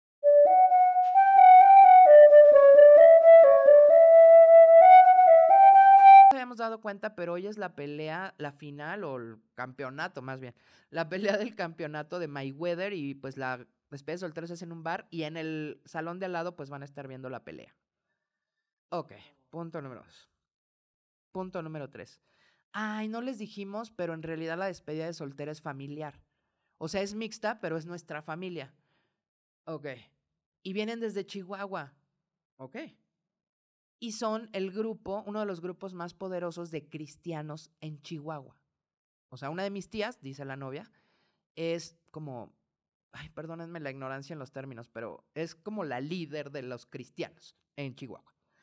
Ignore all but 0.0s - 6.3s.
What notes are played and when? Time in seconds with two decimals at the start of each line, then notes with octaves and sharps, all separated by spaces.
0.24 D5
0.46 F#5
0.69 F#5
1.15 G5
1.37 F#5
1.61 G5
1.84 F#5
2.06 D5
2.29 D5
2.44 D5
2.53 C#5
2.75 D5
2.98 E5
3.21 E5
3.44 C#5
3.67 D5
3.90 E5
4.81 F#5
5.04 F#5
5.16 F#5
5.27 E5
5.50 G5
5.73 G5
5.96 G5